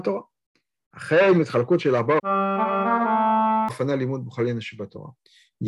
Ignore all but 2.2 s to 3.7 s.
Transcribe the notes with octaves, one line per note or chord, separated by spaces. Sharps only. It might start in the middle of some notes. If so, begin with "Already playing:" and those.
G3
A3
G3
A#3
A#3
A3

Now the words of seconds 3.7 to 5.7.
Il